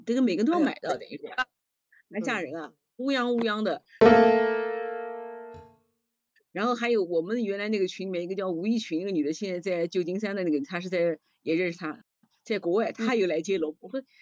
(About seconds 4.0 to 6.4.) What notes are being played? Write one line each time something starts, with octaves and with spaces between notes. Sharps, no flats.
A3 A#3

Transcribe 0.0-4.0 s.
这个每个人都要买到，等于是，蛮吓人啊，乌泱乌泱的。